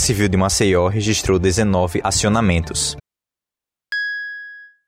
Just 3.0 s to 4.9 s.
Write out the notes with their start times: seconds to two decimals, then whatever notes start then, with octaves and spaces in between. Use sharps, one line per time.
3.92 G#6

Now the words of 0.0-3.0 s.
Civil de Maceió registrou 19 acionamentos,